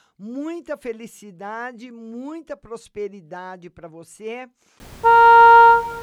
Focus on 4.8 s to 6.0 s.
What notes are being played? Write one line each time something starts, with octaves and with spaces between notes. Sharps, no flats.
A#4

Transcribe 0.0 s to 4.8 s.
Muita felicidade, muita prosperidade para você.